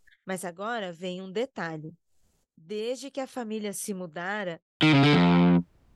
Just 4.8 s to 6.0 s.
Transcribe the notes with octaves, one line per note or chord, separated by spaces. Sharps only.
D#3
C#3
D3
F2